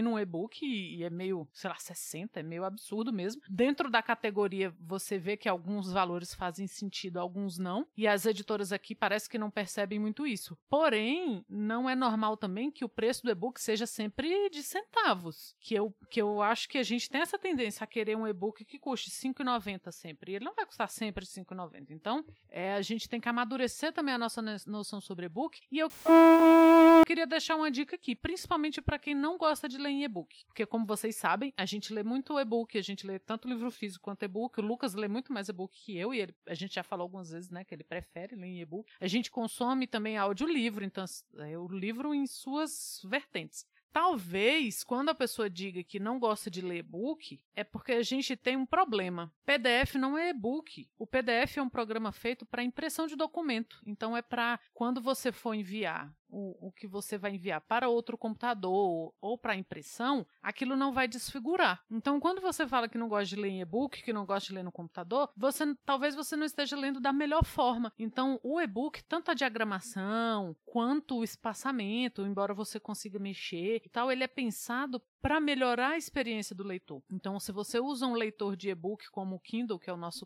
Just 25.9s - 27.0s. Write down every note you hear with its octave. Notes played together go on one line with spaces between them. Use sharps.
E4
E4